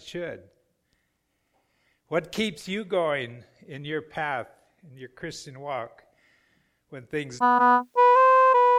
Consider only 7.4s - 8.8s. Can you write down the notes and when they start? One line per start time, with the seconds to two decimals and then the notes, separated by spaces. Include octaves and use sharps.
7.41 B3
7.60 B3
7.97 B4
8.16 C5
8.54 B4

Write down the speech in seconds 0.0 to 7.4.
should? What keeps you going in your path, in your Christian walk? When things